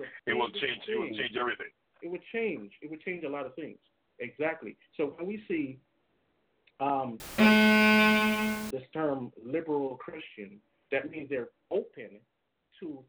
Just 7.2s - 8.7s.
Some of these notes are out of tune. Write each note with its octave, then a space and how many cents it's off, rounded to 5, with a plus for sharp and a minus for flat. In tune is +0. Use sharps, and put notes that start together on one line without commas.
A3 -45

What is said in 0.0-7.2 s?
a It will change. It will change everything. It would change. It would change a lot of things. Exactly. So when we see um,